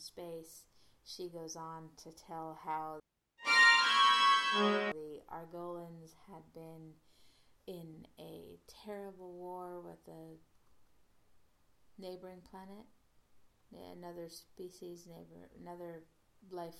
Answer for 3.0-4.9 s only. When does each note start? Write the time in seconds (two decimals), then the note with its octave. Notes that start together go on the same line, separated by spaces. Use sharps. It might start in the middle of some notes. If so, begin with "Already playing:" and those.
3.46 A#5 C6 D6 F6 A#6
3.83 B5 C#6 E6 G6 G#6
4.55 F#3 G#3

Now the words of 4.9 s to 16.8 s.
the Argolans had been in a terrible war with a neighboring planet, another species, neighbor, another life